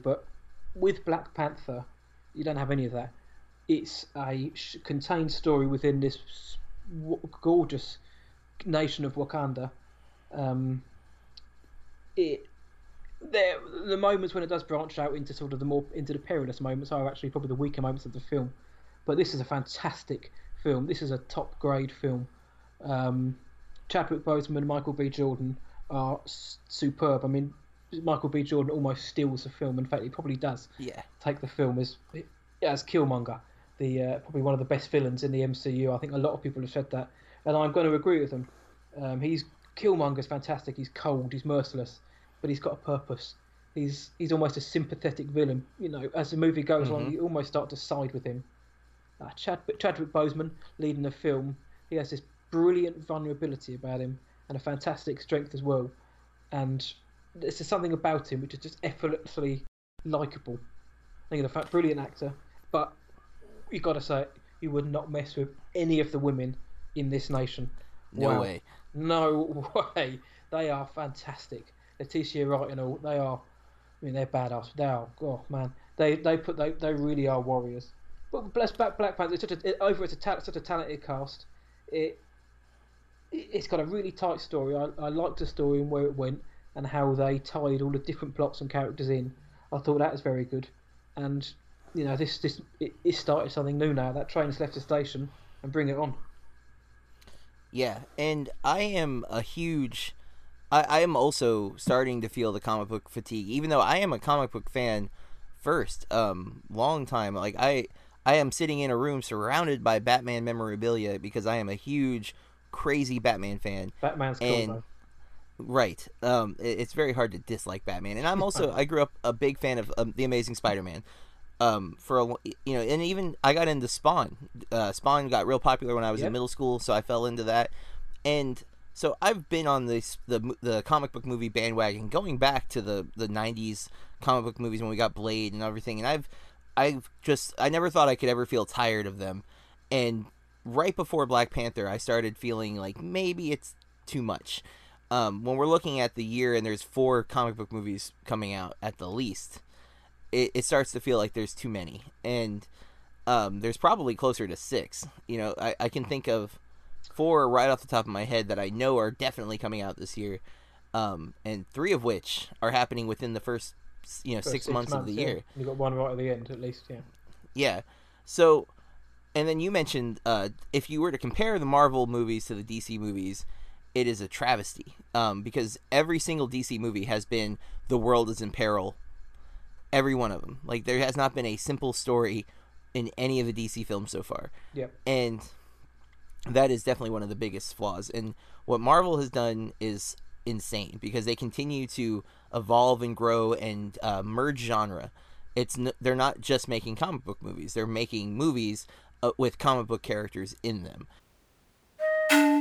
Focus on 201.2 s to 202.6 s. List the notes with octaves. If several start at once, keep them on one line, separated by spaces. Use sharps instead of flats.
D#5
D4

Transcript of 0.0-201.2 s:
But with Black Panther, you don't have any of that. It's a contained story within this gorgeous nation of Wakanda. Um, it there the moments when it does branch out into sort of the more into the perilous moments are actually probably the weaker moments of the film. But this is a fantastic film. This is a top grade film. Um, Chadwick Boseman and Michael B. Jordan are s- superb. I mean, Michael B. Jordan almost steals the film. In fact, he probably does yeah, take the film as as Killmonger, the uh, probably one of the best villains in the MCU. I think a lot of people have said that, and I'm going to agree with them. Um, he's Killmonger's fantastic. He's cold. He's merciless, but he's got a purpose. He's he's almost a sympathetic villain. You know, as the movie goes on, you almost start to side with him. Uh, Chad, Chadwick Boseman leading the film, he has this brilliant vulnerability about him and a fantastic strength as well. And there's just something about him which is just effortlessly likable. I think he's a brilliant actor, but you got to say it, you would not mess with any of the women in this nation. no Wow. way. No way. They are fantastic. Letitia Wright and all. They are. I mean, they're badass. They are. Oh man, they they put they they really are warriors. But bless Black Black Panther. It's such a it, over. It's a ta- such a talented cast. It it- it's got a really tight story. I I liked the story and where it went and how they tied all the different plots and characters in. I thought that was very good. And you know, this this it, it started something new now. That train has left the station and bring it on. Yeah, and I am a huge. I, I am also starting to feel the comic book fatigue, even though I am a comic book fan first. Um, long time. Like I, I am sitting in a room surrounded by Batman memorabilia because I am a huge, crazy Batman fan. Batman's cool And- though. Right. Um, it- it's very hard to dislike Batman, and I'm also I grew up a big fan of um, the Amazing Spider-Man. Um, for a, you know, and even I got into Spawn. Uh, Spawn got real popular when I was Yep. in middle school, so I fell into that, and so I've been on this the the comic book movie bandwagon going back to the the '90s comic book movies when we got Blade and everything, and I've I've just I never thought I could ever feel tired of them, and right before Black Panther, I started feeling like maybe it's too much. Um, when we're looking at the year and there's four comic book movies coming out at the least, it, it starts to feel like there's too many. And um, there's probably closer to six. You know, I, I can think of four right off the top of my head that I know are definitely coming out this year, um, and three of which are happening within the first, you know, First six, months, of the yeah. year. You got one right at the end, at least. Yeah. Yeah. So, and then you mentioned uh, if you were to compare the Marvel movies to the DC movies, it is a travesty um, because every single DC movie has been the world is in peril. Every one of them. Like there has not been a simple story in any of the DC films so far, Yep. and that is definitely one of the biggest flaws. And what Marvel has done is insane because they continue to evolve and grow and uh, merge genre. It's n- they're not just making comic book movies; they're making movies uh, with comic book characters in them.